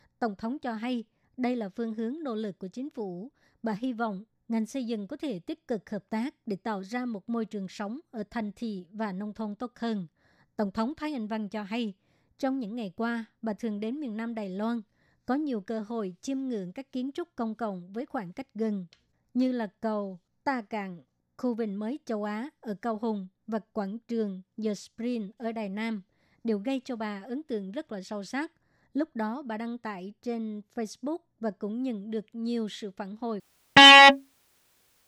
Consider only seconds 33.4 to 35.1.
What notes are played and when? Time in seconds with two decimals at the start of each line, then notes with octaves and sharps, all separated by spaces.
33.77 C#4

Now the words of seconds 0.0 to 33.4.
Tổng thống cho hay đây là phương hướng nỗ lực của chính phủ. Bà hy vọng ngành xây dựng có thể tích cực hợp tác để tạo ra một môi trường sống ở thành thị và nông thôn tốt hơn. Tổng thống Thái Anh Văn cho hay, trong những ngày qua, bà thường đến miền Nam Đài Loan, có nhiều cơ hội chiêm ngưỡng các kiến trúc công cộng với khoảng cách gần, như là cầu Ta Cạn, khu vịnh mới châu Á ở Cao Hùng và quảng trường The Spring ở Đài Nam, đều gây cho bà ấn tượng rất là sâu sắc. Lúc đó bà đăng tải trên Facebook và cũng nhận được nhiều sự phản hồi